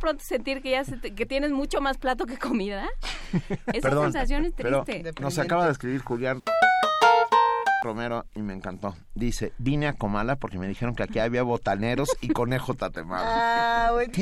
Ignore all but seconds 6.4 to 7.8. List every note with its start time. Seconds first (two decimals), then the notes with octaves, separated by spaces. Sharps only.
6.47 E5
6.62 F#5
6.83 D#5
7.01 A4 A#4 F5
7.32 A#4 C5 A5
7.66 G5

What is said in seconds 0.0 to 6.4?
pronto sentir que ya que tienes mucho más plato que comida. Esa sensación es triste. nos acaba de escribir Julián